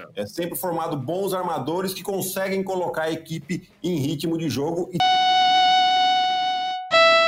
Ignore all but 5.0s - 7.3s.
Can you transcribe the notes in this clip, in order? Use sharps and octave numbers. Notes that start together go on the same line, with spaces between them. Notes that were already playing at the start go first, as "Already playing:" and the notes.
Already playing: F#5
E5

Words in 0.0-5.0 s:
é. é sempre formado bons armadores que conseguem colocar a equipe em ritmo de jogo e